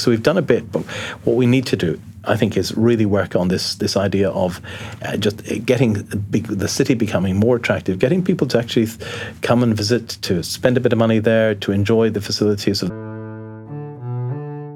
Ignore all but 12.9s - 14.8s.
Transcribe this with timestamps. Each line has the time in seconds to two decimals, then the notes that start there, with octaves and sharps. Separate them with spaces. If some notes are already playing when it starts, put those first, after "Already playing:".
Already playing: A2
13.66 D3
13.99 B2
14.31 D3